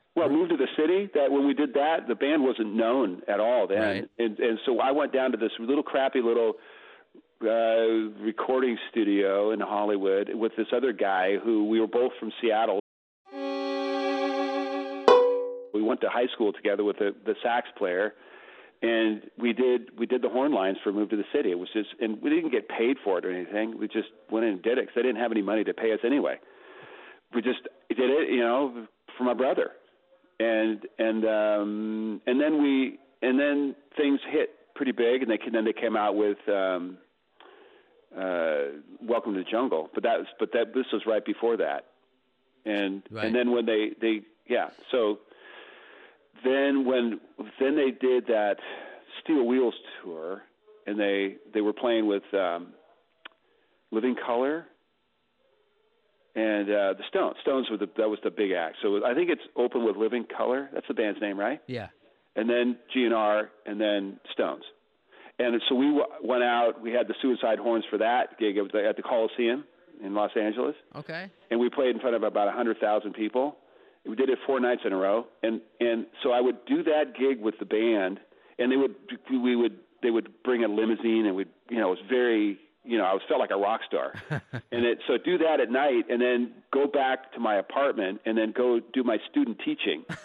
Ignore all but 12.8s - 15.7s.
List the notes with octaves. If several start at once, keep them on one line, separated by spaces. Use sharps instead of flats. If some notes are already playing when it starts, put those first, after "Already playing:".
C#4 G4
B4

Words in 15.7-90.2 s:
We went to high school together with the the sax player, and we did we did the horn lines for Move to the City. It was just, and we didn't get paid for it or anything. We just went in and did it because they didn't have any money to pay us anyway. We just did it, you know, for my brother. And and um and then we and then things hit pretty big and they then they came out with um uh welcome to the jungle. But that was but that this was right before that. And Right. and then when they they yeah so then when then they did that steel wheels tour and they they were playing with um Living Colour and uh the stones stones were the that was the big act so i think it's open with Living Colour that's the band's name right yeah and then GNR, and then Stones. And so we w- went out. We had the Suicide Horns for that gig at the, at the Coliseum in Los Angeles, okay and we played in front of about a hundred thousand people. We did it four nights in a row, and and so I would do that gig with the band, and they would we would they would bring a limousine, and we you know it was very you know I was felt like a rock star, and it so do that at night, and then go back to my apartment, and then go do my student teaching